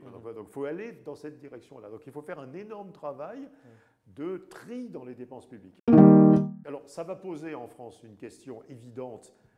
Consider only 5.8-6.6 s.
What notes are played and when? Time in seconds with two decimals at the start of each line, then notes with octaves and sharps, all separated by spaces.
5.88 A#3
5.93 D#3
5.98 G3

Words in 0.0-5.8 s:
Mhm. Donc il faut aller dans cette direction-là. Donc il faut faire un énorme travail de tri dans les dépenses publiques.